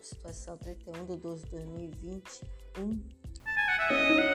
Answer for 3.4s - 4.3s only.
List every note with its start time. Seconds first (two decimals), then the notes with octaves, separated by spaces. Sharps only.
3.46 A5
3.57 G#5
3.68 F#5
3.79 E5
3.90 C#4 D#5
4.09 D#4
4.18 F#5